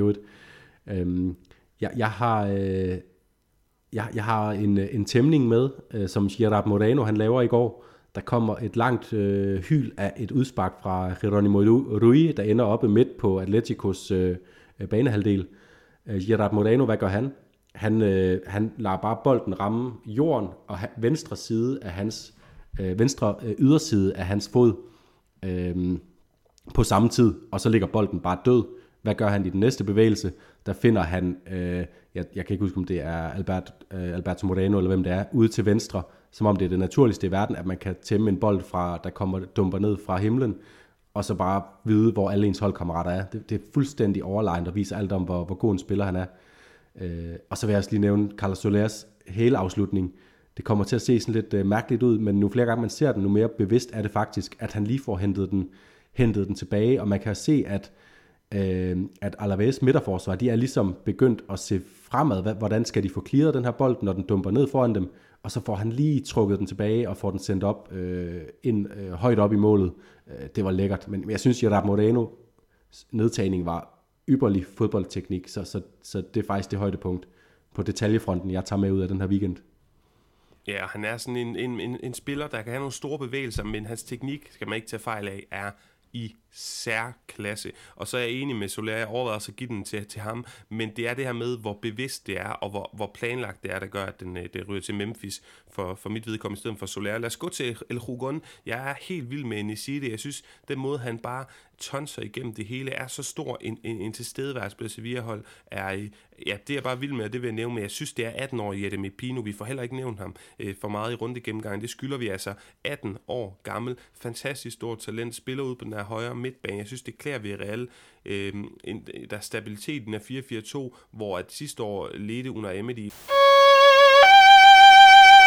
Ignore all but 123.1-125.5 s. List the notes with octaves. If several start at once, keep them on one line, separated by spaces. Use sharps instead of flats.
C#5
G5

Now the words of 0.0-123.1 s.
øvrigt. Øhm, jeg, jeg har... Øh, jeg, jeg har en, øh, en tæmning med, øh, som Gerard Moreno han laver i går, der kommer et langt øh, hyl af et udspark fra Geronimo Rui, der ender oppe midt på Atleticos øh, banehalvdel. Øh, Gerard Moreno, hvad gør han? Han, øh, han lader bare bolden ramme jorden og venstre side af hans øh, venstre øh, yderside af hans fod øh, på samme tid, og så ligger bolden bare død. Hvad gør han i den næste bevægelse? Der finder han, øh, jeg, jeg kan ikke huske, om det er Albert, øh, Alberto Moreno eller hvem det er, ude til venstre, som om det er det naturligste i verden, at man kan tæmme en bold, fra, der kommer, dumper ned fra himlen, og så bare vide, hvor alle ens holdkammerater er. Det, det er fuldstændig overlegnet og viser alt om, hvor, hvor god en spiller han er. Øh, og så vil jeg også lige nævne Carlos Solers hele afslutning. Det kommer til at se sådan lidt øh, mærkeligt ud, men nu flere gange man ser den, nu mere bevidst er det faktisk, at han lige får hentet den, hentet den tilbage, og man kan se, at øh, at Alaves midterforsvar, de er ligesom begyndt at se fremad, hvordan skal de få clearet den her bold, når den dumper ned foran dem, og så får han lige trukket den tilbage og får den sendt op øh, ind øh, højt op i målet. Øh, det var lækkert, men jeg synes, Gerard Moreno nedtagning var ypperlig fodboldteknik, så, så, så det er faktisk det højdepunkt på detaljefronten, jeg tager med ud af den her weekend. Ja, han er sådan en, en, en, en spiller, der kan have nogle store bevægelser, men hans teknik, skal man ikke tage fejl af, er i særklasse. Og så er jeg enig med Soler, jeg overvejer at give den til, til ham, men det er det her med, hvor bevidst det er, og hvor, hvor planlagt det er, der gør, at den, øh, det ryger til Memphis for, for mit vedkommende i stedet for Soler. Lad os gå til El Hugon. Jeg er helt vild med Niside. Jeg synes, den måde, han bare tonser igennem det hele, er så stor en, en, en tilstedeværelse på Sevilla-hold. Er, ja, det er jeg bare vild med, og det vil jeg nævne, men jeg synes, det er 18 år i med Pino. Vi får heller ikke nævnt ham øh, for meget i runde gennemgang. Det skylder vi altså 18 år gammel. Fantastisk stort talent. Spiller ud på den her højre midtbane. Jeg synes, det klæder Villarreal. Øh, en, der er stabiliteten af 4-4-2, hvor at sidste år ledte under Emmet i